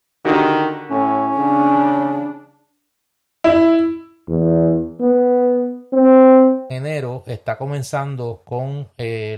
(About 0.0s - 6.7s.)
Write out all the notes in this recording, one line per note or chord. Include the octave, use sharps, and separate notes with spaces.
D3 D#3 F#4 G4
A2 C#4
C#3 D4
E4
E2
B3
C4